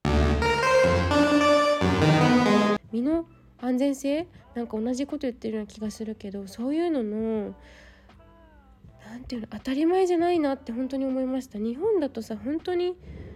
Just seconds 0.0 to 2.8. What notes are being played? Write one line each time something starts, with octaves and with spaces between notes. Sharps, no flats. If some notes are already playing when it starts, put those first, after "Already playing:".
D2
A#4
C5
F2
D4
D5
F#2
D#3
B3
G#3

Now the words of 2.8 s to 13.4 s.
身の安全性？なんか同じこと言ってるような気がするけどそういうのの何ていうの当たり前じゃないなって本当に思いました。日本だとさ本当に、